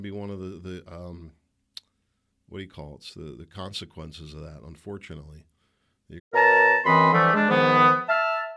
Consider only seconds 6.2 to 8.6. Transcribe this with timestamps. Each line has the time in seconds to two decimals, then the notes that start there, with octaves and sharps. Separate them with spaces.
6.34 B2 A#4 C#5 A5 A#5
6.85 F#2 E3 C4 D#5 B5 C6
7.12 D3 E3 F3 G3 A3
7.34 G#3 D4
7.49 G#2 D#3 F3 B3
8.08 E5 A5 F6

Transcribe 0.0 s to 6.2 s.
to be one of the, the um, what do you call it? It's the, the consequences of that, unfortunately. You're